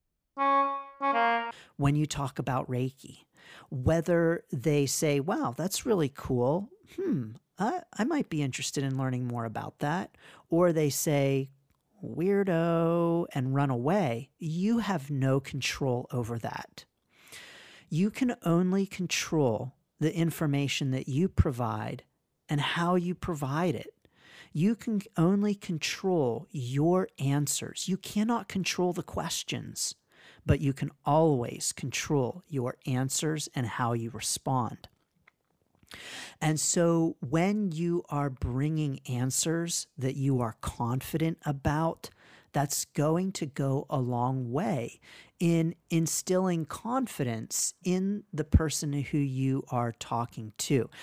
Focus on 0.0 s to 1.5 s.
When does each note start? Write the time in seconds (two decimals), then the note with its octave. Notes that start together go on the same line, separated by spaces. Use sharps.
0.38 C#4
1.02 C#4
1.14 A#3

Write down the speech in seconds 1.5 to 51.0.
when you talk about Reiki. Whether they say, wow, that's really cool. Hmm, I, I might be interested in learning more about that. Or they say, weirdo and run away, you have no control over that. You can only control the information that you provide and how you provide it. You can only control your answers. You cannot control the questions, but you can always control your answers and how you respond. And so when you are bringing answers that you are confident about, that's going to go a long way in instilling confidence in the person who you are talking to.